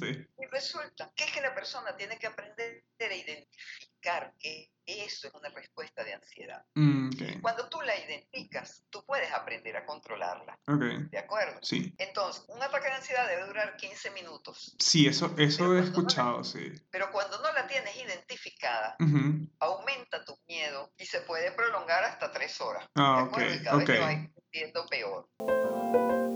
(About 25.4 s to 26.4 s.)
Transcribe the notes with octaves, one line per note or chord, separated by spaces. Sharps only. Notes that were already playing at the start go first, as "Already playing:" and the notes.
Already playing: E3 A3 C4
C5
A#2 G3 A#3
B4
C5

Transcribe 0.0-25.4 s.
sí. Y resulta que es que la persona tiene que aprender a identificar que eso es una respuesta de ansiedad. Mm, Cuando tú la identificas, tú puedes aprender a controlarla. ¿De acuerdo? Sí. Entonces, un ataque de ansiedad debe durar 15 minutos. Sí, eso, eso he escuchado, sí. Pero cuando no la tienes identificada, aumenta tu miedo y se puede prolongar hasta 3 horas. Ah, ok. Y cada vez va peor.